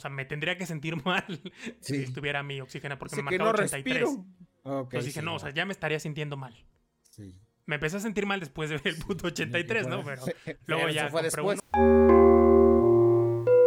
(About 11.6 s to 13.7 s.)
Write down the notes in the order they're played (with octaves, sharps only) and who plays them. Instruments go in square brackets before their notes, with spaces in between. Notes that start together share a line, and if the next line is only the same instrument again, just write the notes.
[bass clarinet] D#2 [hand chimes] G#5
[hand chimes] F4 G4 C6
[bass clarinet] A#2
[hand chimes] B4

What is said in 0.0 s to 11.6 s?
sea, me tendría que sentir mal Sí. si estuviera mi oxígeno porque me marcaba no 83. respiro. Ok, Entonces dije, sí, no, o sea, ya me estaría sintiendo mal. sí. Me empecé a sentir mal después de ver el puto 83, ¿no? Pero luego ya fue compré después.